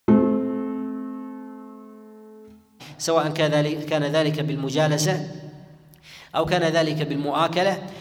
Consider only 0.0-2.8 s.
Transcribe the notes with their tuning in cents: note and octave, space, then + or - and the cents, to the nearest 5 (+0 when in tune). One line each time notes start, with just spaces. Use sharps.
A3 -30 C4 +0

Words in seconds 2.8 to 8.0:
سواء كان ذلك كان ذلك بالمجالسة أو كان ذلك بالمؤاكلة